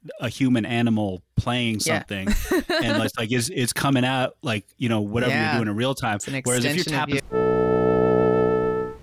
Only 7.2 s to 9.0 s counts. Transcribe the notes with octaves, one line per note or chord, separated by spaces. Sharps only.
B1 A4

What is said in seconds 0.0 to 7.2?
a human animal playing Yeah. something, and it's like it's, it's coming out like you know whatever Yeah. you're doing in real time. Whereas if you're tapping you.